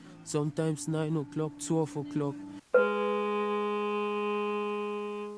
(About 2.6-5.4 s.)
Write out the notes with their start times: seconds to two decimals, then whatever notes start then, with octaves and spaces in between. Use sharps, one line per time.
2.74 G#3 B4